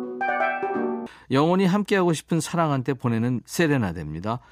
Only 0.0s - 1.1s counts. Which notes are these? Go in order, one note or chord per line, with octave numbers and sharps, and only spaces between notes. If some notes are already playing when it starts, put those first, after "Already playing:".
Already playing: B3 F#4
G5
D5 F#5
E5 G5
G4
A#3 D4 F#4